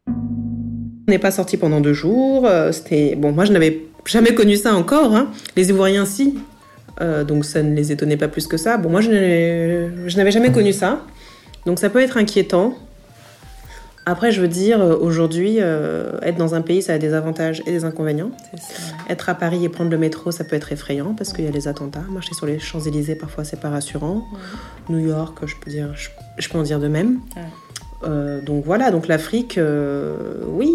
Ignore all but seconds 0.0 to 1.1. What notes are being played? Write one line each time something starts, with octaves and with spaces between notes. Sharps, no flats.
G#1 G2 A#3 B3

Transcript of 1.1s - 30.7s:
n'est pas sorti pendant deux jours. Euh, c'était bon, moi je n'avais jamais connu ça encore. Hein. Les Ivoiriens, si. donc ça ne les étonnait pas plus que ça. Bon, moi je n'avais jamais connu ça. Donc ça peut être inquiétant. Après, je veux dire, euh, aujourd'hui, euh, être dans un pays, ça a des avantages et des inconvénients. Être à Paris et prendre le métro, ça peut être effrayant parce qu'il y a les attentats. Marcher sur les Champs-Élysées, parfois, c'est pas rassurant. New York, je peux, dire, je, peux en dire de même. Euh, donc voilà, donc l'Afrique, oui,